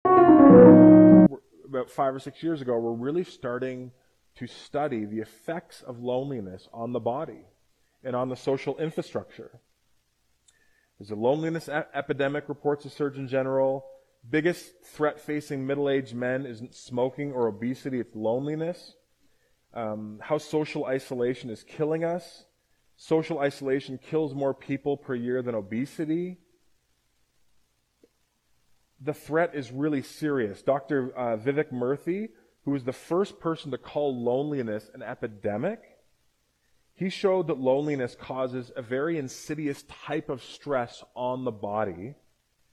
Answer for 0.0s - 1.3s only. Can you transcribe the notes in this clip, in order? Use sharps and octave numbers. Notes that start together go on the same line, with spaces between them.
F#4
F4
D#4
C#4
A#2 F#3 B3
D#4
F#3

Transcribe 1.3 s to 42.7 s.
about five or six years ago, were really starting to study the effects of loneliness on the body and on the social infrastructure. There's a loneliness a- epidemic, reports the Surgeon General. Biggest threat facing middle aged men isn't smoking or obesity, it's loneliness. Um, how social isolation is killing us. Social isolation kills more people per year than obesity the threat is really serious. Dr. Uh, Vivek Murthy, who was the first person to call loneliness an epidemic, he showed that loneliness causes a very insidious type of stress on the body,